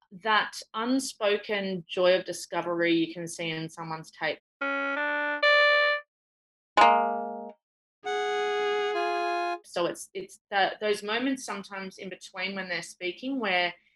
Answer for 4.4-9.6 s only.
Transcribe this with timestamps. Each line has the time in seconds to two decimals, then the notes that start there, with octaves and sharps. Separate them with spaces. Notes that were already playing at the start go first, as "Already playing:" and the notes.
4.61 C#4
4.96 D4
5.43 D5
6.77 G#3 A#3
8.06 G#4 F#5
8.95 F4 G#5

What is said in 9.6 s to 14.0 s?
So it's it's that those moments sometimes in between when they're speaking where